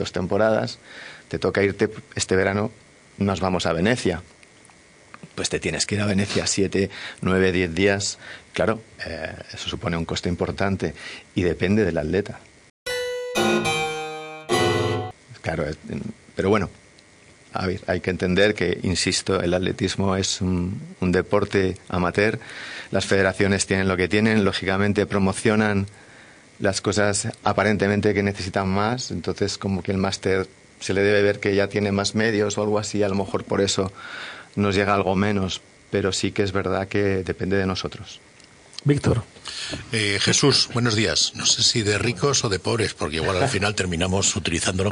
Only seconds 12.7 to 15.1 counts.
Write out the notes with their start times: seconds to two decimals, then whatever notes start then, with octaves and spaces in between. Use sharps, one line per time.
12.87 B4 A5
13.35 A1 D#3 F3 G#3 B5 D#6
13.65 D#3 G5 C6
14.49 F2 G#2 B2 F#3 F#4 B5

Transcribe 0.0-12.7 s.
dos temporadas, te toca irte este verano, nos vamos a Venecia, pues te tienes que ir a Venecia siete, nueve, diez días. Claro, eh, eso supone un coste importante y depende del atleta.